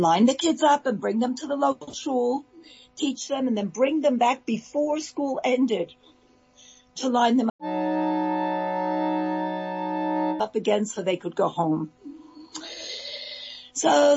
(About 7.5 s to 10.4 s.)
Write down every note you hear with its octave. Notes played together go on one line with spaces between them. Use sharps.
F#3 D#4 A5